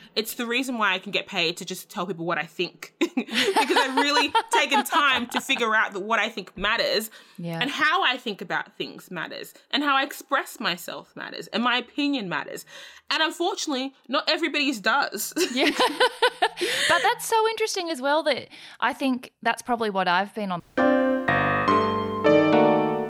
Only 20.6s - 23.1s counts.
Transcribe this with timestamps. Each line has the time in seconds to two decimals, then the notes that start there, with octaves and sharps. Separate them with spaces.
20.77 C4 D4 F4 D5 G5
21.28 G1 F5 A#6
21.68 G2 A3 C6
22.24 D#3 D#4 A4 D5
22.53 A3 A#3 F#4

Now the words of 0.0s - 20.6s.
it's the reason why I can get paid to just tell people what I think because I've really taken time to figure out that what I think matters yeah. and how I think about things matters and how I express myself matters and my opinion matters. And unfortunately, not everybody's does. yeah. but that's so interesting as well that I think that's probably what I've been on